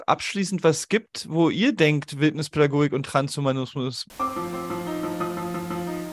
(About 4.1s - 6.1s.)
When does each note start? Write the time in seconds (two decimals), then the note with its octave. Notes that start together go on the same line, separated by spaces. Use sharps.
4.20 C4 D6
4.36 F3
4.53 C4
4.70 F3
4.87 D#4
5.03 F3
5.20 F3 D#6
5.37 F3
5.54 F3
5.70 F3
5.87 D#4